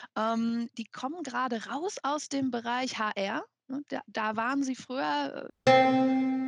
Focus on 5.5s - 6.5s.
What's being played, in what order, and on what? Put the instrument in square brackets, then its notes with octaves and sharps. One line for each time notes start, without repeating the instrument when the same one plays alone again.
[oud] C4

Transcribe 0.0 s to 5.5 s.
ähm, die kommen gerade raus aus dem Bereich HR Ne, da, da, waren sie früher,